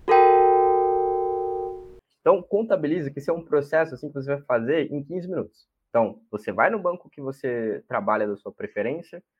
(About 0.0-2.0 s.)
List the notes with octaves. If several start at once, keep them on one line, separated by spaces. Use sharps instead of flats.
F#4 A4 A#4 G5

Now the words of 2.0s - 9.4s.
Então, contabiliza que isso é um processo assim que você vai fazer em 15 minutos. Então, você vai no banco que você trabalha da sua preferência,